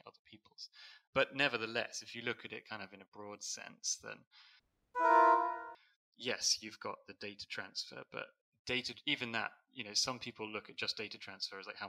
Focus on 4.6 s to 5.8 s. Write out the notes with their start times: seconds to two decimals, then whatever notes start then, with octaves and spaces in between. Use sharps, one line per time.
4.95 B4
5.00 E4
5.04 A#4
5.08 F4